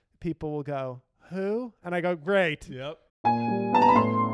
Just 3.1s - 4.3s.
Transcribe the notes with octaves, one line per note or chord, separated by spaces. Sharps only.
A#2 G#5
G3
B3 A5
A#5
B5
A2 C6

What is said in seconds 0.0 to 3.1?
people will go, "Who?" and I go, "Great." Yep.